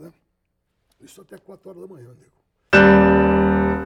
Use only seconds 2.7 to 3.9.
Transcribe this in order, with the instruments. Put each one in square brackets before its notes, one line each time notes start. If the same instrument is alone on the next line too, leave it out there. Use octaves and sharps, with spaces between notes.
[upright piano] D#1 G3 D5 F#6 G6 E7